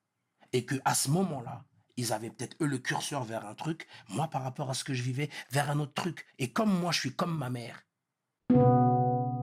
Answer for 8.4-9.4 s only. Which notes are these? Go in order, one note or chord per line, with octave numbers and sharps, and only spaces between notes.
B3
C#3
B2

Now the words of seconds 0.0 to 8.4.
Et que à ce moment-là, ils avaient peut-être eux le curseur vers un truc, moi par rapport à ce que je vivais, vers un autre truc. Et comme moi, je suis comme ma mère.